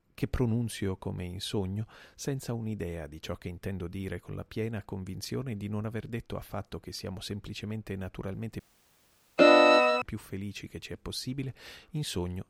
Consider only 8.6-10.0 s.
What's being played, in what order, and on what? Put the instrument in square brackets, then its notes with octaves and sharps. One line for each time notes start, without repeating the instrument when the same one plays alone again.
[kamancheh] B3 E6 [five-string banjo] D4 F4 [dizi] D#5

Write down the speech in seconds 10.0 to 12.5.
più felici che ci è possibile, in sogno